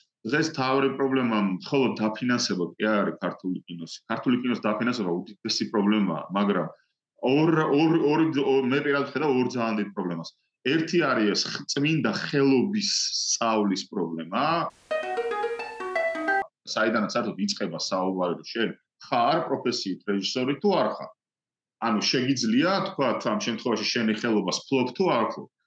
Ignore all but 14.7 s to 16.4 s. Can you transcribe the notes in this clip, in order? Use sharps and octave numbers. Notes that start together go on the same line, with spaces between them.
D#5
F#4
A#4
G#4
A#4
A5
F#4
E5
D#4
G4